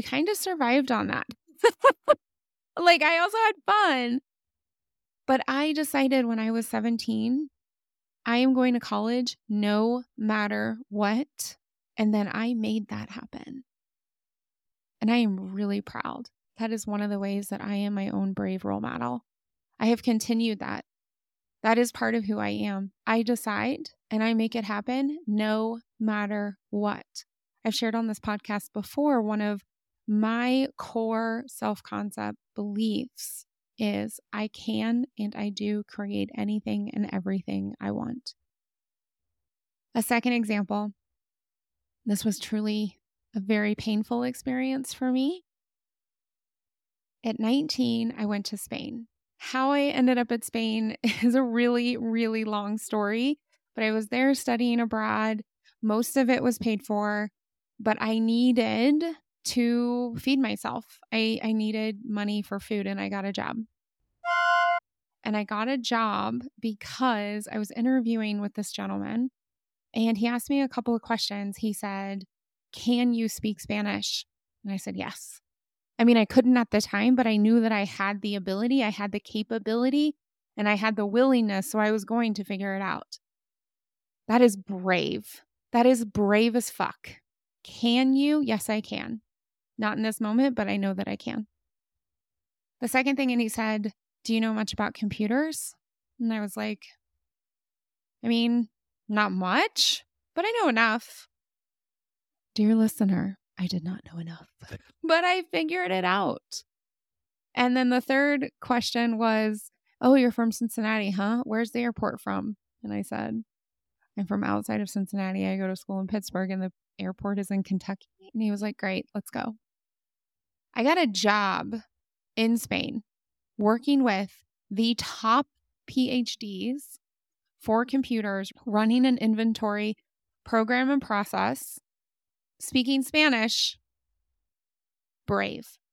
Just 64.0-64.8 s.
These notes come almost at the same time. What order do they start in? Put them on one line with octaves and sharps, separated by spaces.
F5 C6 F#6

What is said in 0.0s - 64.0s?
kind of survived on that. like, I also had fun. But I decided when I was 17, I am going to college no matter what. And then I made that happen. And I am really proud. That is one of the ways that I am my own brave role model. I have continued that. That is part of who I am. I decide and I make it happen no matter what. I've shared on this podcast before, one of my core self concept beliefs is I can and I do create anything and everything I want. A second example this was truly a very painful experience for me. At 19, I went to Spain. How I ended up at Spain is a really, really long story, but I was there studying abroad. Most of it was paid for but I needed to feed myself. I, I needed money for food and I got a job.